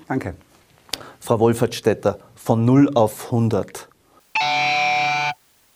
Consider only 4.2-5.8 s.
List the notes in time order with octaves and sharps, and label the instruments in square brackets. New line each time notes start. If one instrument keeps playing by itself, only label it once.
[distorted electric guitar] F#5 A5